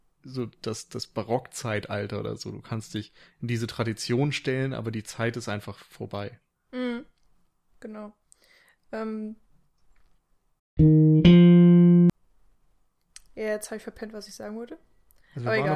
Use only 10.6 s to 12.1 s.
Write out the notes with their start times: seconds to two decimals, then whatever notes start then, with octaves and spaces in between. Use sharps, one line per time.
10.79 D#3
11.25 F3